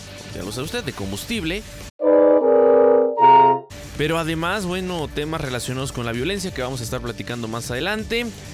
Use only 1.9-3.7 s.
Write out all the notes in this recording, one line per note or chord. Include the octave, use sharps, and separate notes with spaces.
D#4 G#4 B4 C5 D5
C4 G#4 A#4 B4 D5
C3 F4 G#4 A4 A#5